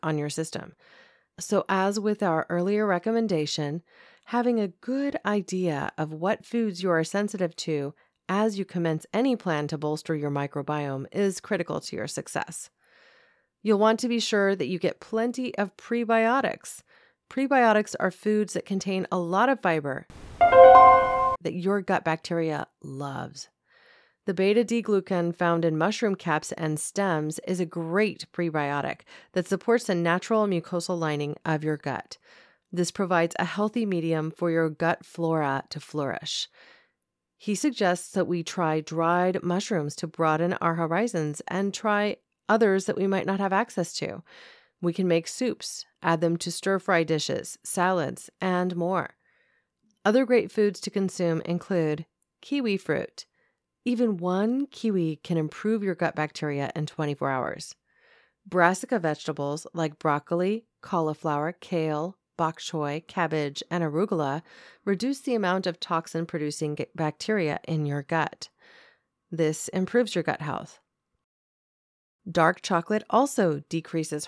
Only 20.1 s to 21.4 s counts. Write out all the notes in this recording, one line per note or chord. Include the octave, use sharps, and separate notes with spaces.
F5
C5
F#5
C6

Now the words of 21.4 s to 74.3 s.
that your gut bacteria loves. The beta D glucan found in mushroom caps and stems is a great prebiotic that supports the natural mucosal lining of your gut. This provides a healthy medium for your gut flora to flourish. He suggests that we try dried mushrooms to broaden our horizons and try others that we might not have access to. We can make soups, add them to stir fry dishes, salads, and more. Other great foods to consume include kiwi fruit, even one kiwi can improve your gut bacteria in 24 hours. Brassica vegetables like broccoli, cauliflower, kale, bok choy, cabbage, and arugula reduce the amount of toxin producing bacteria in your gut. This improves your gut health. Dark chocolate also decreases